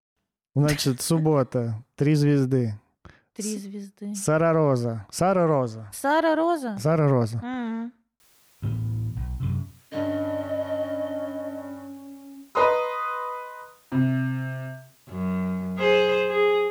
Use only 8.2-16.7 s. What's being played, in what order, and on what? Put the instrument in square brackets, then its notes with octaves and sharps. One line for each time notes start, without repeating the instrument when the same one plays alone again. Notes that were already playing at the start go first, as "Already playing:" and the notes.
[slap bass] D2 A2 E3 B3
B1
F#2 C3
[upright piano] G2 D3 [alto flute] C#4 [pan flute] D#5
[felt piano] B4 D#5 A#5 C6 D#6
C3
[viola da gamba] F#2
G#4 C5
G#4